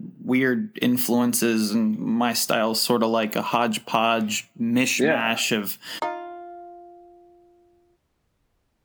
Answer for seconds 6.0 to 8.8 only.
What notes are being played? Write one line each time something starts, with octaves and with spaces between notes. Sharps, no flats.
D#4 F4 F5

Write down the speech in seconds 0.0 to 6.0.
weird influences, and my style is sort of like a hodgepodge mishmash of